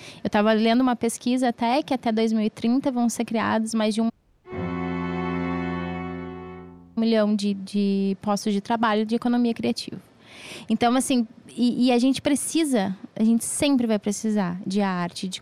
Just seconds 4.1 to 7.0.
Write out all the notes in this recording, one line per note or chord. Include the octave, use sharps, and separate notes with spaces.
F2 F#4 A4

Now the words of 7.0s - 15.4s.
milhão de, de postos de trabalho de economia criativa. Então, assim, e, e, a gente precisa, a gente sempre vai precisar de arte, de